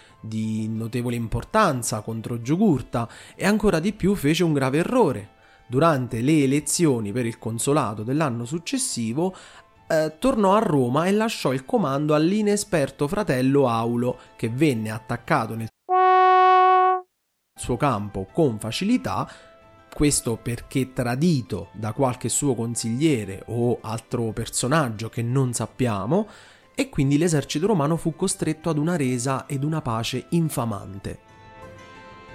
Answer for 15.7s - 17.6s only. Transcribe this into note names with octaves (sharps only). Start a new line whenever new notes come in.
F#4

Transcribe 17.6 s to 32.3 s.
suo campo con facilità, questo perché tradito da qualche suo consigliere o altro personaggio che non sappiamo, e quindi l'esercito romano fu costretto ad una resa ed una pace infamante.